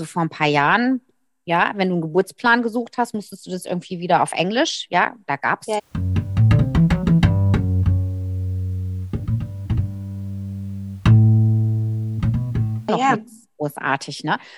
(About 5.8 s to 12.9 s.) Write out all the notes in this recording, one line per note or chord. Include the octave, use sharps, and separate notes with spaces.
F#2
G2
A2
D3
C3
E3
F#3
E3
G2
F#2
F#2
G2
A2
G2
A2
G2
A2
A2
B2
A2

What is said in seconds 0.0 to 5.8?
vor ein paar Jahren, ja, wenn du einen Geburtsplan gesucht hast, musstest du das irgendwie wieder auf Englisch, ja, da gab es Ja,